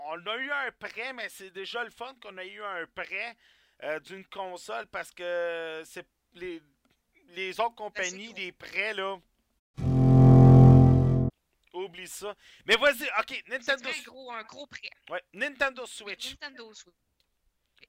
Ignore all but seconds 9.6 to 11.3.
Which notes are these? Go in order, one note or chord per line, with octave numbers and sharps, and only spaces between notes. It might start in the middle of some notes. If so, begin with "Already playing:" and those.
F1 C3